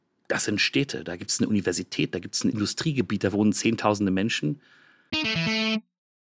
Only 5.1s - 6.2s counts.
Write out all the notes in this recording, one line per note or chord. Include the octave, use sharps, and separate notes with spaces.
D#4
A3
E3
A3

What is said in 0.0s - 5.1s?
das sind Städte, da gibt es eine Universität, da gibt es ein Industriegebiet, da wohnen Zehntausende Menschen.